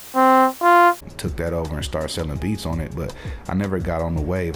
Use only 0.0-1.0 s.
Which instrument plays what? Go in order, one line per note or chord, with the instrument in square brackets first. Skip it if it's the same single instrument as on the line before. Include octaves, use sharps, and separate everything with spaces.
[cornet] C4
F4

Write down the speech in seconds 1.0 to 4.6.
took that over and started selling beats on it. But I never got on the wave.